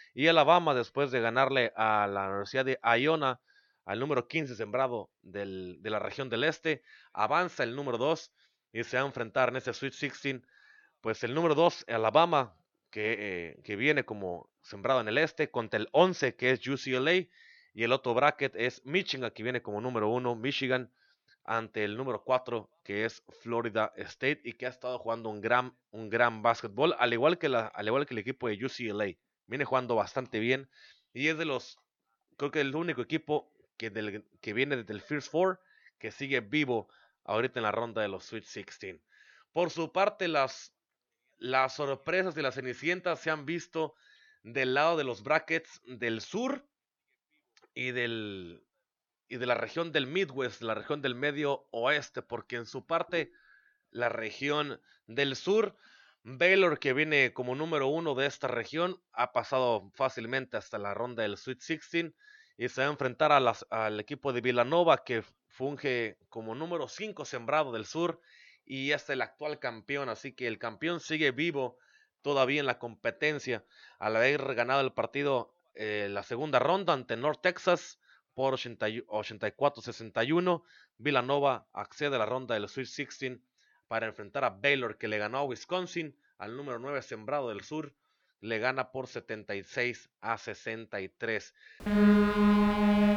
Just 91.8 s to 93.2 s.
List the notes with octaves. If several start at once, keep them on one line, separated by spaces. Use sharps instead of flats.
G#3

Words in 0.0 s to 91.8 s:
y Alabama después de ganarle a la Universidad de Iona, al número 15 sembrado de la región del este. Avanza el número 2 y se va a enfrentar en ese Sweet 16. Pues el número 2, Alabama, que, eh, que viene como sembrado en el este, contra el 11 que es UCLA. Y el otro bracket es Michigan, que viene como número 1, Michigan ante el número 4 que es Florida State y que ha estado jugando un gran, un gran básquetbol, al igual, que al igual que el equipo de UCLA. Viene jugando bastante bien y es de los, creo que el único equipo que, del, que viene desde el First Four que sigue vivo ahorita en la ronda de los Sweet 16. Por su parte, las, las sorpresas de las Cenicientas se han visto del lado de los brackets del sur y del, y de la región del Midwest, la región del medio oeste, porque en su parte, la región del sur, Baylor, que viene como número uno de esta región, ha pasado fácilmente hasta la ronda del Sweet 16 y se va a enfrentar al equipo de Villanova, que funge como número 5 sembrado del sur y es el actual campeón, así que el campeón sigue vivo todavía en la competencia al haber ganado el partido eh, la segunda ronda ante North Texas por 84-61. Villanova accede a la ronda del Sweet 16 para enfrentar a Baylor que le ganó a Wisconsin al número 9 sembrado del sur. Le gana por 76 a 63